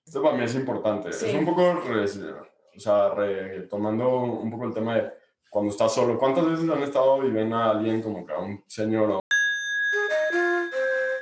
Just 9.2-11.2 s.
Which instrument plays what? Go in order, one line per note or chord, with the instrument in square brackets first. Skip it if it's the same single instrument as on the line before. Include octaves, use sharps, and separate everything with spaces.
[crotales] G#6
[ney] G#4
D#5
F4
C5